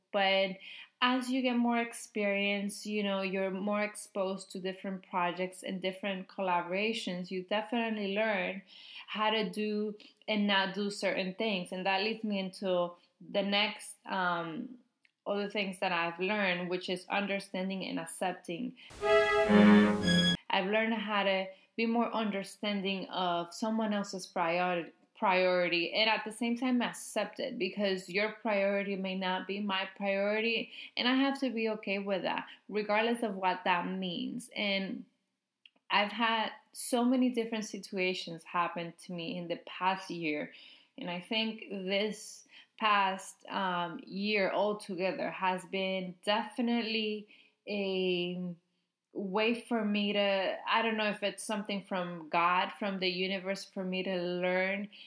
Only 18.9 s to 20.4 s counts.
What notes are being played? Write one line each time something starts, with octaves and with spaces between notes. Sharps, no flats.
G#4 E5
G#2 F#3
F2 G#6